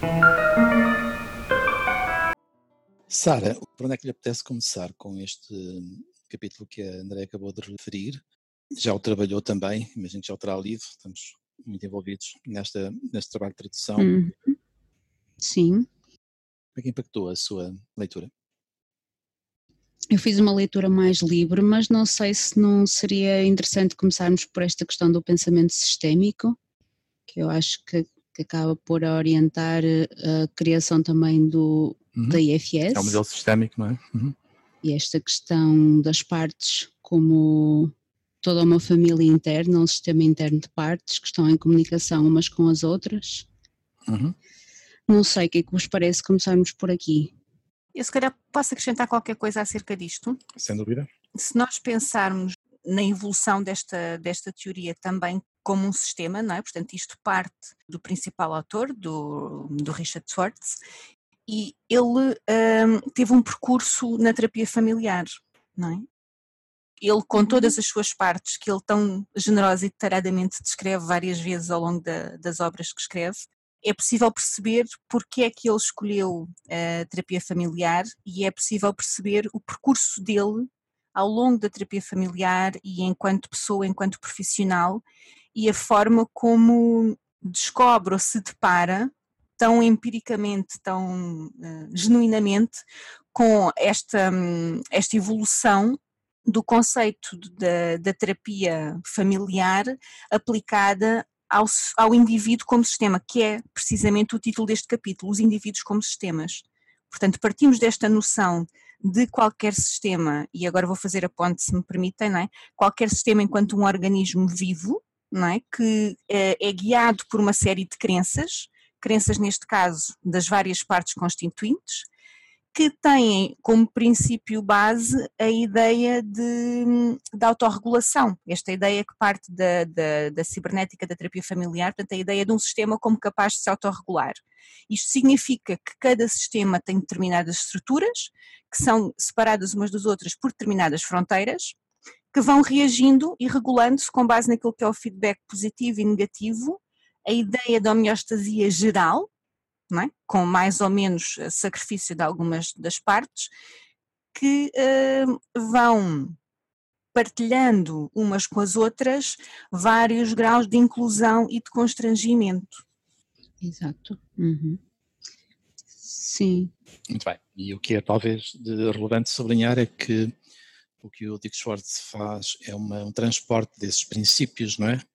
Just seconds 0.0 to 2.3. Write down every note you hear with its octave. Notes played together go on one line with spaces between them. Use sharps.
E3
F6
D#5
A#3
D5
D#6
C5
D6
F#5
E4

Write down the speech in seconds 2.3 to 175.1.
Sara, por onde é que lhe apetece começar com este capítulo que a André acabou de referir? Já o trabalhou também, imagino que já o terá lido, estamos muito envolvidos nesta, neste trabalho de tradução. Uhum. Sim. Como é que impactou a sua leitura? Eu fiz uma leitura mais livre, mas não sei se não seria interessante começarmos por esta questão do pensamento sistémico, que eu acho que que acaba por orientar eh, a criação também do, uhum. da IFS. É um modelo sistémico, não é? Uhum. E esta questão das partes como toda uma família interna, um sistema interno de partes que estão em comunicação umas com as outras. Uhum. Não sei o que é que vos parece começarmos por aqui. Eu se calhar posso acrescentar qualquer coisa acerca disto. Sem dúvida. Se nós pensarmos na evolução desta, desta teoria também como um sistema, não é? Portanto, isto parte do principal autor, do, do Richard Schwartz, e ele um, teve um percurso na terapia familiar, não é? Ele, com uhum. todas as suas partes, que ele tão generosa e detalhadamente descreve várias vezes ao longo da, das obras que escreve, é possível perceber porque é que ele escolheu a terapia familiar e é possível perceber o percurso dele ao longo da terapia familiar e enquanto pessoa, enquanto profissional, e a forma como descobre ou se depara tão empiricamente, tão uh, genuinamente com esta, um, esta evolução do conceito da, da terapia familiar aplicada ao, ao indivíduo como sistema, que é precisamente o título deste capítulo, os indivíduos como sistemas. Portanto, partimos desta noção de qualquer sistema, e agora vou fazer a ponte se me permitem, não é? Qualquer sistema enquanto um organismo vivo, não é? Que é, é guiado por uma série de crenças, crenças neste caso das várias partes constituintes, que têm como princípio base a ideia de, de autorregulação, esta ideia que parte da, da, da, cibernética da terapia familiar, portanto, a ideia de um sistema como capaz de se autorregular. Isto significa que cada sistema tem determinadas estruturas, que são separadas umas das outras por determinadas fronteiras, que vão reagindo e regulando-se com base naquilo que é o feedback positivo e negativo, a ideia da homeostasia geral, é? Com mais ou menos sacrifício de algumas das partes, que uh, vão partilhando umas com as outras vários graus de inclusão e de constrangimento. Exato. Uhum. Sim. Muito bem. E o que é talvez de relevante sublinhar é que o que o Dick Schwartz faz é uma, um transporte desses princípios, não é?